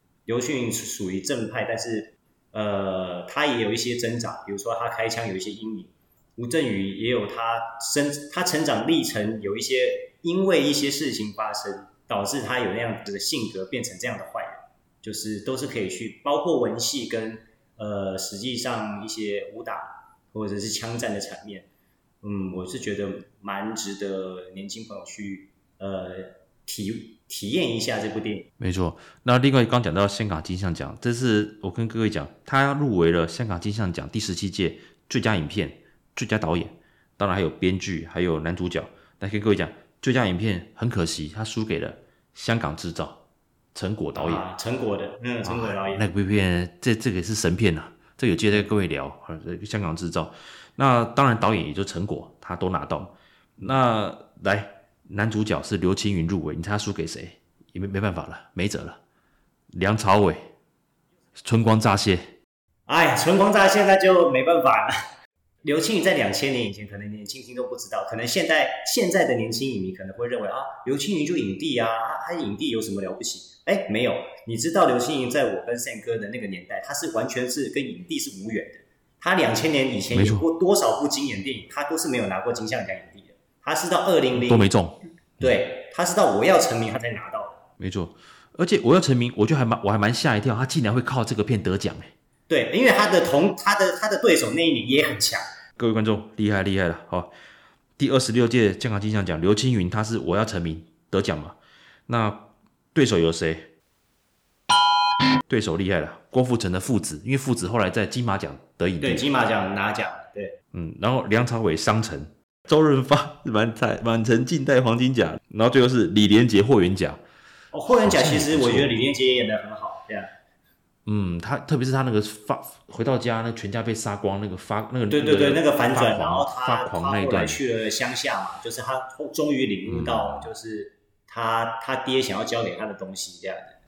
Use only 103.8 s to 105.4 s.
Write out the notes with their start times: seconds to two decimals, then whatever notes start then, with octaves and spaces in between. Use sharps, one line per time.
104.70 G#5 B5 F6 G7
105.20 D2 C4